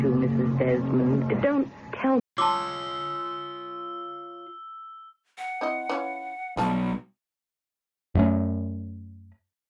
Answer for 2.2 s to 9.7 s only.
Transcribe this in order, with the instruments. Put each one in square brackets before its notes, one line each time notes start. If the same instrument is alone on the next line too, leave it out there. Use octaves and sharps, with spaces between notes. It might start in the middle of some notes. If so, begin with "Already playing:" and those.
[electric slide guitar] F4 C#5 [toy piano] A5 C6 D6 [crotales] E6
[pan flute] F#5
[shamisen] C4 E4 D#5
E3 C#4 F4
[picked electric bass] B1 [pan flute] G3 [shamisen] A3 F4 A5
[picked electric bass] F#2 A3 C#4